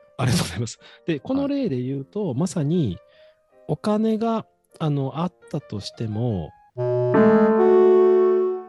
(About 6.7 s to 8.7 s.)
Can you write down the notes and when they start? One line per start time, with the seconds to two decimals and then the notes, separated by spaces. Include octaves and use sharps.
6.78 B2
7.14 G#3 A3
7.59 F#4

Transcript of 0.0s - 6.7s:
ありがとうございます。で、この例で言うと、まさに、お金が、あの、あったとしても、